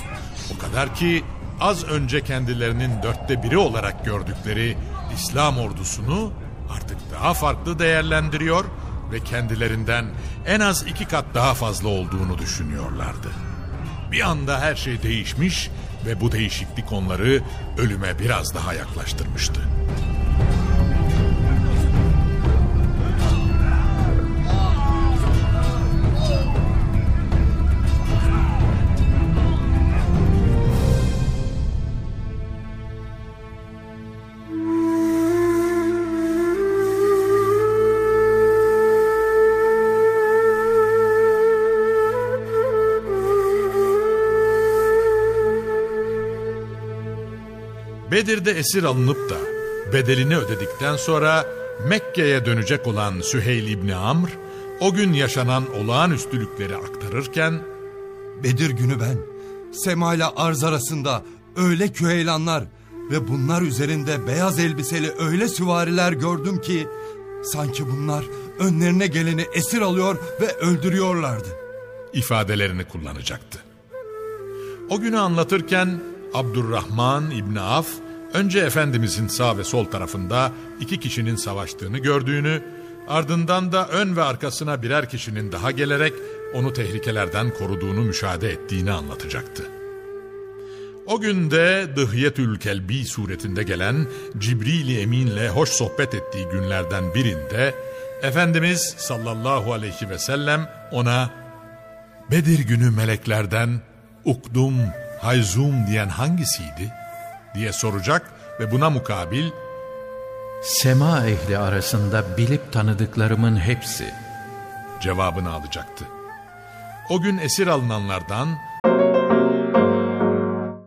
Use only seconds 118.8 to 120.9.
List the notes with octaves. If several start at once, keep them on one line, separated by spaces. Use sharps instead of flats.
C3 F#3 A#3 C5
C#5
C5
C3 F#3 A#3
G#2 F#3 A#3 C5
G#2 F#3 A#3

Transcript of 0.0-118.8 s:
O kadar ki az önce kendilerinin dörtte biri olarak gördükleri İslam ordusunu artık daha farklı değerlendiriyor ve kendilerinden en az iki kat daha fazla olduğunu düşünüyorlardı. Bir anda her şey değişmiş ve bu değişiklik onları ölüme biraz daha yaklaştırmıştı. Bedir'de esir alınıp da bedelini ödedikten sonra Mekke'ye dönecek olan Süheyl İbni Amr, o gün yaşanan olağanüstülükleri aktarırken, Bedir günü ben, Sema ile arz arasında öyle küheylanlar ve bunlar üzerinde beyaz elbiseli öyle süvariler gördüm ki, sanki bunlar önlerine geleni esir alıyor ve öldürüyorlardı. ifadelerini kullanacaktı. O günü anlatırken Abdurrahman İbni Af önce Efendimizin sağ ve sol tarafında iki kişinin savaştığını gördüğünü, ardından da ön ve arkasına birer kişinin daha gelerek onu tehlikelerden koruduğunu müşahede ettiğini anlatacaktı. O günde Dıhyetül Kelbi suretinde gelen Cibril-i Emin'le hoş sohbet ettiği günlerden birinde Efendimiz sallallahu aleyhi ve sellem ona Bedir günü meleklerden Ukdum, Hayzum diyen hangisiydi? Diye soracak ve buna mukabil Sema ehli arasında bilip tanıdıklarımın hepsi. cevabını alacaktı. O gün esir alınanlardan